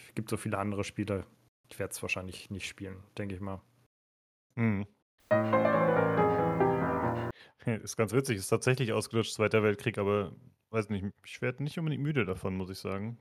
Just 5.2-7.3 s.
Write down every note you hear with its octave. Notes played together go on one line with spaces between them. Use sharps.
A2 D#5
A1 C5
D5
E3 C#5
C5
B4
A1 A#4
F2 G#4
E3
C3 G4
F1
A#2